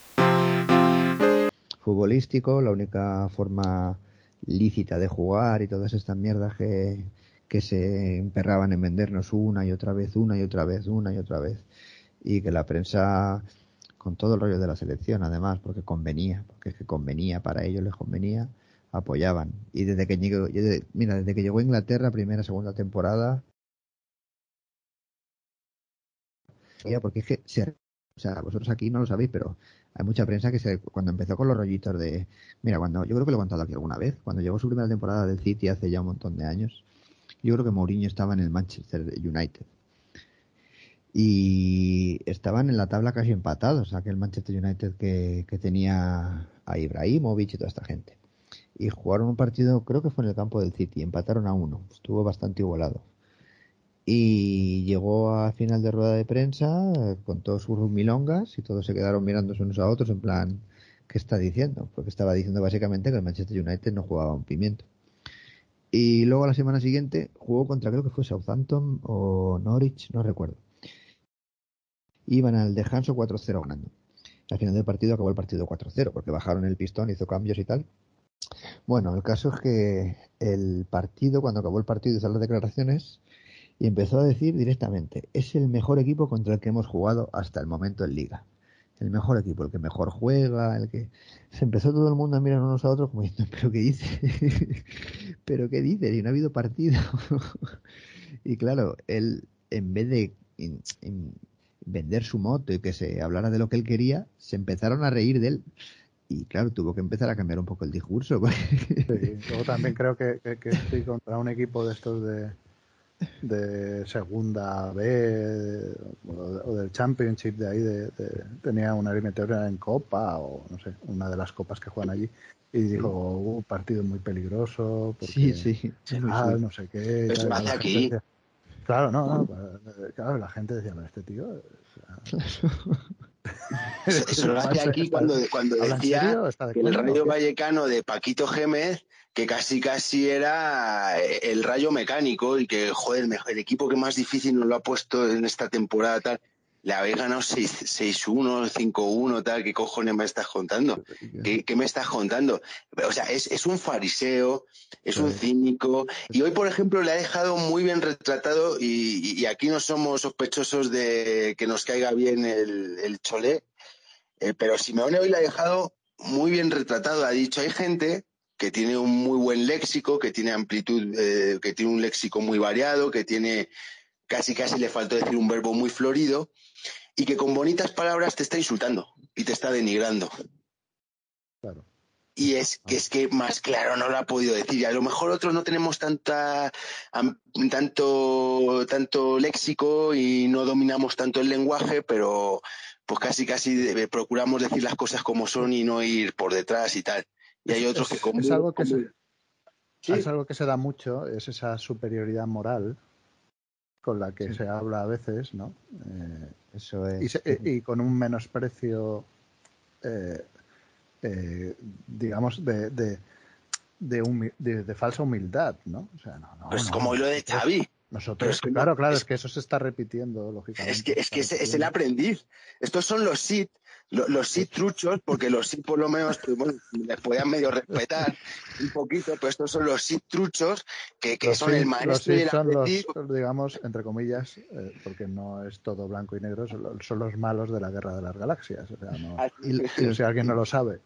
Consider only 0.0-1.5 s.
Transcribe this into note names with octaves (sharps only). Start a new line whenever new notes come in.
C3 F3 C4 F4
C3 F3 C4 F4
G#3 D4 G#4 C5